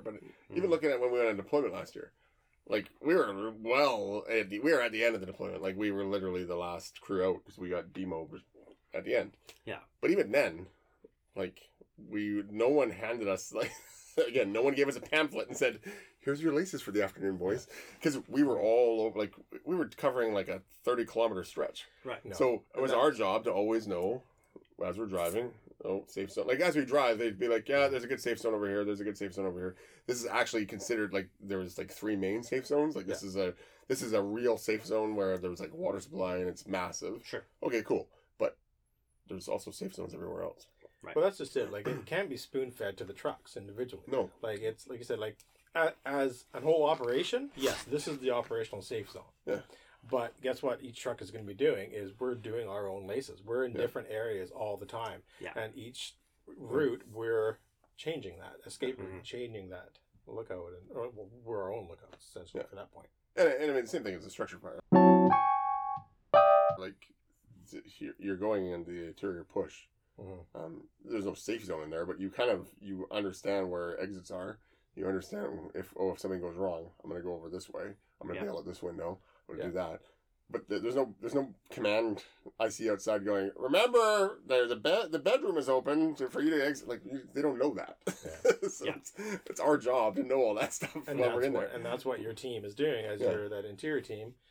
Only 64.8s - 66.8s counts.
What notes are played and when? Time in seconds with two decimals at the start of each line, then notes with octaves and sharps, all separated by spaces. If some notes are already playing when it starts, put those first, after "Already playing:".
64.92 F#3 C4 E4 F#4 C#5 A5
65.30 G5 G#5 C#6
66.34 D5 E5 G5 D#6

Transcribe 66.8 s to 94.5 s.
Like you're- you're going in the interior push. Mhm. Um, there's no safe zone in there, but you kind of you understand where exits are. You understand if oh if something goes wrong, I'm gonna go over this way. I'm gonna Yeah. bail at this window. I'm gonna Yeah. do that. But there's no there's no command IC outside going. Remember, there's a bed. The bedroom is open for you to exit. Like you, they don't know that. so Yeah. it's, it's our job to know all that stuff and while that's we're in what, there. and that's what your team is doing as Yeah. you're that interior team